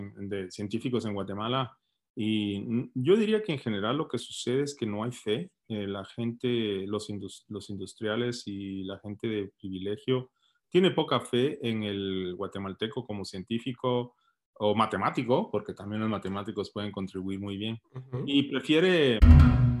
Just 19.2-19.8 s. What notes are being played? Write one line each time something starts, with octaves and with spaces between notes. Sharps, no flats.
E2
C#3
B2